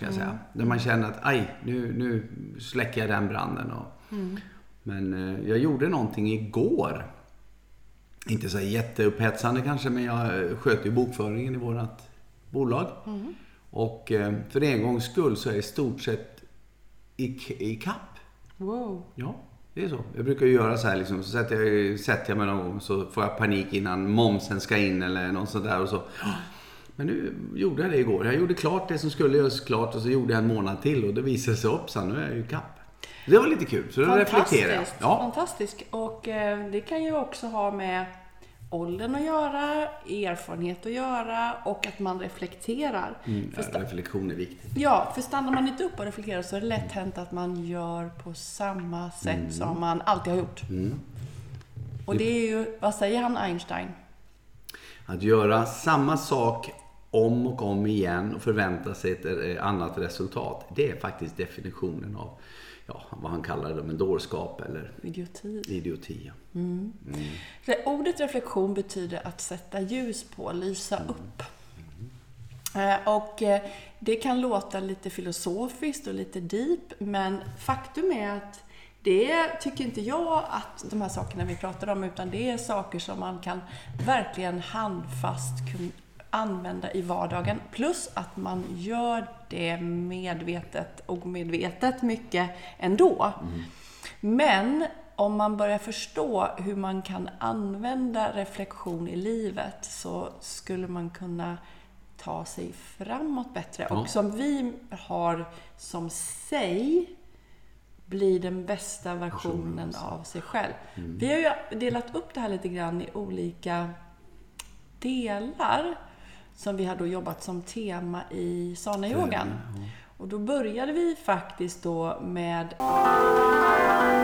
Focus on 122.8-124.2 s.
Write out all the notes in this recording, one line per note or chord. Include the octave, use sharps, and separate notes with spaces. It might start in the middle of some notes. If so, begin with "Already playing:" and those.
Already playing: C3
F3
G4
B3 A4
B3
B3
D4
F4
B2 G4
G3 G4
G4
B2 B4